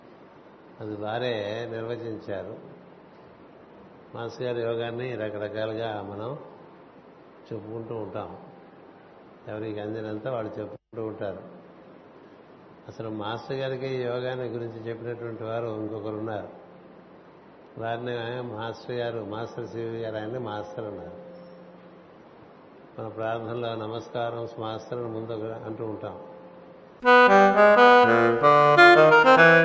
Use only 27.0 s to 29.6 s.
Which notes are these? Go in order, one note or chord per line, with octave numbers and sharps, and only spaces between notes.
B3
G3
G#3
B3
A#2
D3
F4
D#3
A#4
C4
E3